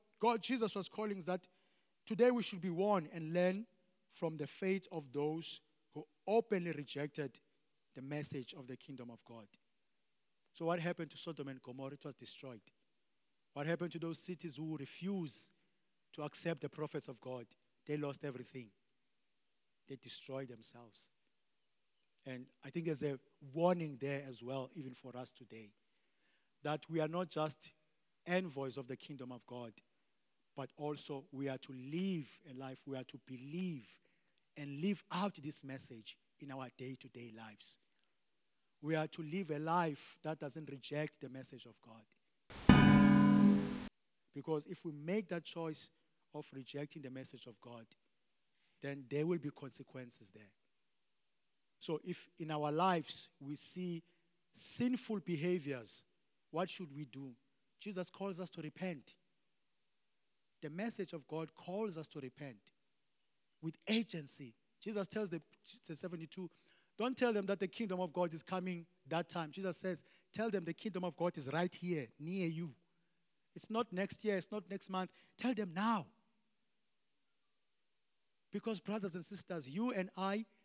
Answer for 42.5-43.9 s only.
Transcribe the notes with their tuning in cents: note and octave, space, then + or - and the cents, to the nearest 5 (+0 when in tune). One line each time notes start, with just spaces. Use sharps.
D3 -35 G#3 -45 B3 +0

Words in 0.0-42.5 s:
God, Jesus was calling is that today we should be warned and learn from the fate of those who openly rejected the message of the kingdom of God. So, what happened to Sodom and Gomorrah? It was destroyed. What happened to those cities who refused to accept the prophets of God? They lost everything, they destroyed themselves. And I think there's a warning there as well, even for us today, that we are not just envoys of the kingdom of God, but also we are to live a life, we are to believe and live out this message in our day to day lives. We are to live a life that doesn't reject the message of God.